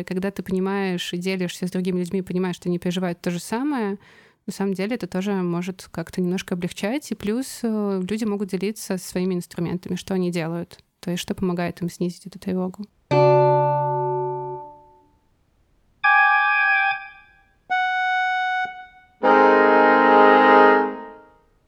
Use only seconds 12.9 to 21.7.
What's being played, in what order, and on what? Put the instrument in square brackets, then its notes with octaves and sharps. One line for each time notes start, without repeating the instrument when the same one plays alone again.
[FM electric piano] C#3 F#4 [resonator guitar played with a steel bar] D4
[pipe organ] G5 G#5 D6 G#6
[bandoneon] F#5
[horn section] G#3 A3 C4 D#4 G#4 A#4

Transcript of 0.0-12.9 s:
И когда ты понимаешь и делишься с другими людьми, понимаешь, что они переживают то же самое, на самом деле это тоже может как-то немножко облегчать. И плюс э, люди могут делиться своими инструментами, что они делают. То есть, что помогает им снизить эту тревогу.